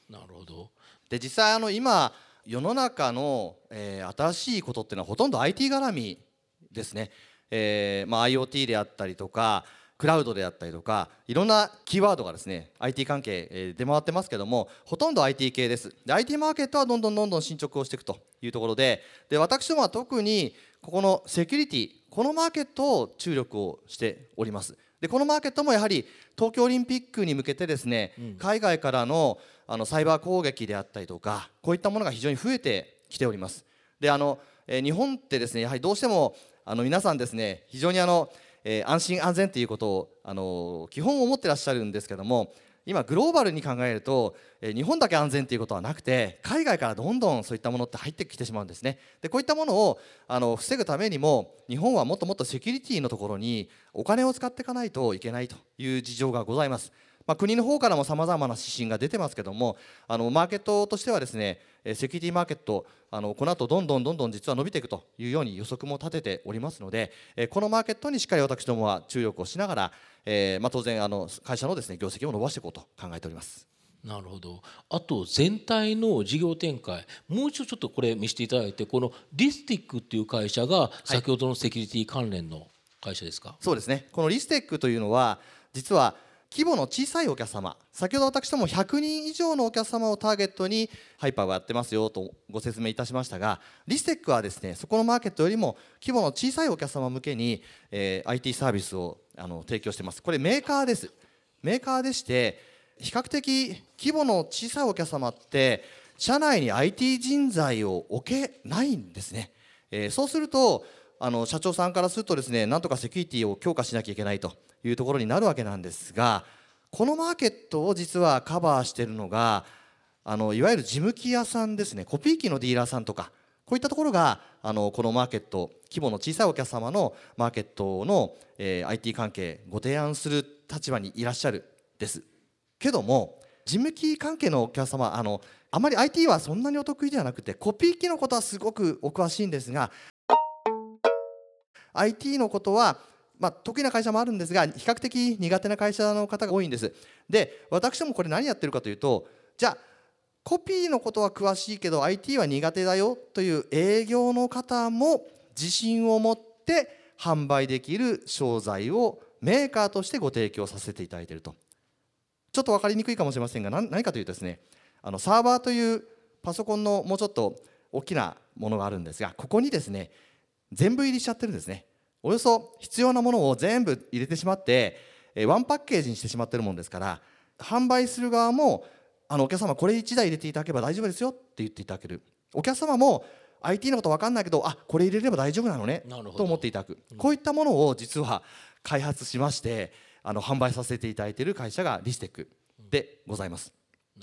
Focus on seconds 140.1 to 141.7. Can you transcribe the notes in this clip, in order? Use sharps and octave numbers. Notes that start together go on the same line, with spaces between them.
D#5 F5 A#5
A3
A#4 C#5 E5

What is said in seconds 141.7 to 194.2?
IT のことは まあ、得意な会社もあるんですが比較的苦手な会社の方が多いんです。で私どもこれ何やってるかというとじゃあ コピーのことは詳しいけど IT は苦手だよという営業の方も自信を持って販売できる商材をメーカーとしてご提供させていただいていると。ちょっと分かりにくいかもしれませんが何かというとですねあのサーバーというパソコンのもうちょっと大きなものがあるんですがここにですね全部入りしちゃってるんですね。およそ必要なものを全部入れてしまってワンパッケージにしてしまってるもんですから販売する側も あのお客様これ1台入れていただければ大丈夫ですよって言っていただける。お客様も IT のこと分かんないけどあこれ入れれば大丈夫なのね と思っていただく、うん、こういったものを実は開発しましてあの販売させていただいている会社がリステックでございます、